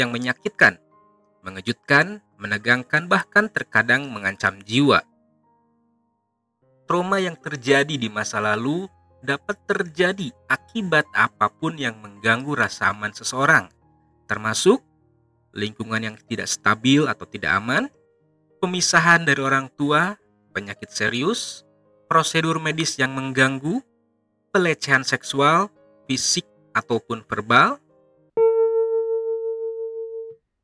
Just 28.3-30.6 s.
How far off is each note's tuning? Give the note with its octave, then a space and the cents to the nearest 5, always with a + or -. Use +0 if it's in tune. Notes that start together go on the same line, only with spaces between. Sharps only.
A4 +45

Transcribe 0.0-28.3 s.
yang menyakitkan, mengejutkan, menegangkan, bahkan terkadang mengancam jiwa trauma yang terjadi di masa lalu dapat terjadi akibat apa pun yang mengganggu rasa aman seseorang, termasuk lingkungan yang tidak stabil atau tidak aman, pemisahan dari orang tua, penyakit serius, prosedur medis yang mengganggu, pelecehan seksual, fisik ataupun verbal,